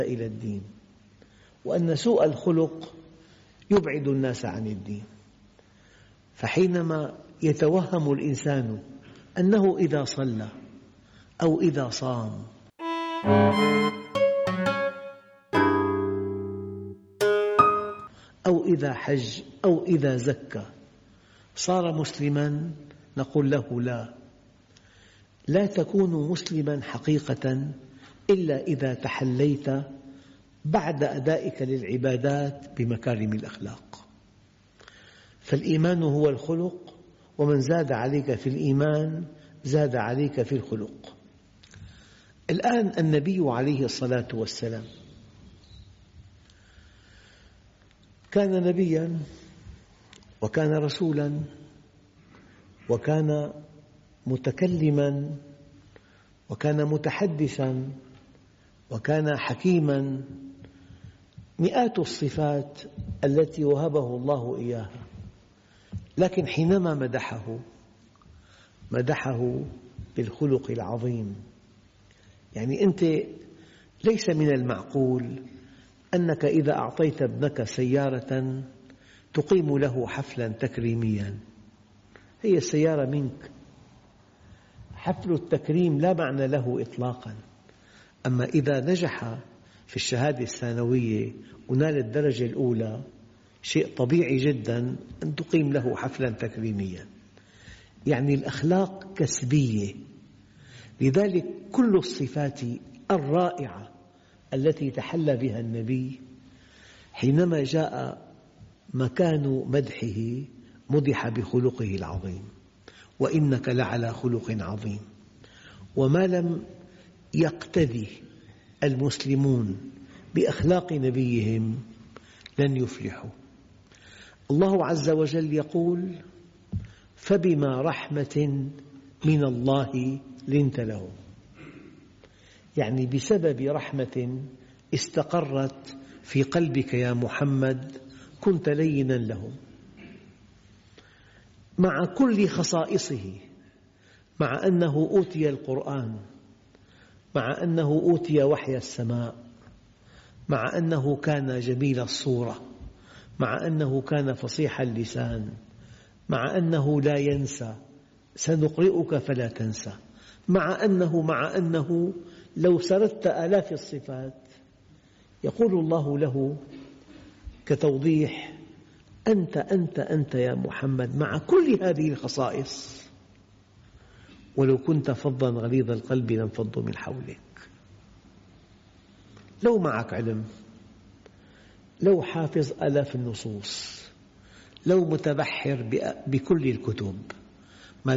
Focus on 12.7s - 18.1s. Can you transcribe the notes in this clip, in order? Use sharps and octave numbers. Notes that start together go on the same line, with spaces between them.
E4
G#2 C#3 G3
D3 G#3 C6
C#5
F#3
C#4
G2 E4 G#4
G#3
D#6